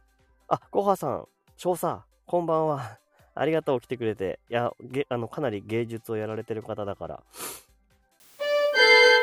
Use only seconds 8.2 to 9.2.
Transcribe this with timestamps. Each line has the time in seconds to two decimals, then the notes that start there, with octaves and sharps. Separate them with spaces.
8.41 D5
8.77 A4 B4 G6 C7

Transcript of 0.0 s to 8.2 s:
あ、ごはさん、少佐、こんばんは。ありがとう、来てくれて。いや、げ、あの、かなり芸術をやられてる方だから。